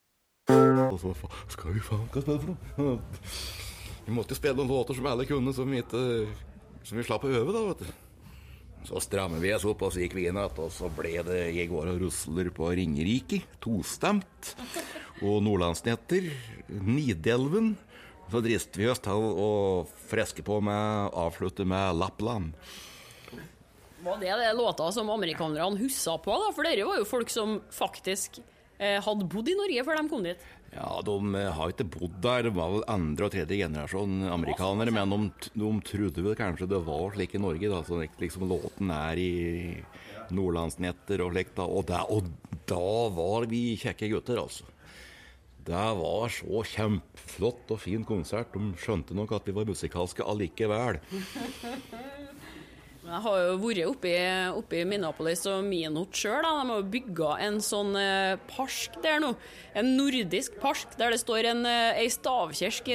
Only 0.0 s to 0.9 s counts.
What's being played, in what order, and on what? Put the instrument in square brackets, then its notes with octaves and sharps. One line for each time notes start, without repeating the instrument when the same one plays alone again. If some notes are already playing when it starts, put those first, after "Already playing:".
[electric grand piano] C3 [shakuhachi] A4
[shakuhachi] C5